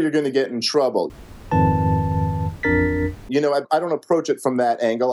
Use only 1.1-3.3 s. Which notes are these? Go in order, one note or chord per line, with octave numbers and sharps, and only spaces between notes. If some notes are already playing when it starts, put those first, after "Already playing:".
F2 G#2 D#3 B4 A5
A1 F2 D4 A#4 A6 B6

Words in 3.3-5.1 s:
You know, I, I, don't approach it from that angle.